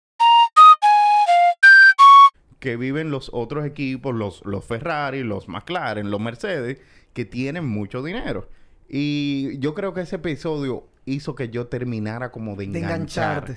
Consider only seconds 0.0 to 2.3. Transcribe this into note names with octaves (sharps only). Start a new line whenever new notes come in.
A#5
D#6
G#5
F5
G6
C#6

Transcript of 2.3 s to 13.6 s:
que viven los otros equipos, los, los Ferrari, los McLaren, los Mercedes, que tienen mucho dinero. Y yo creo que ese episodio hizo que yo terminara como de De enganchar engancharte,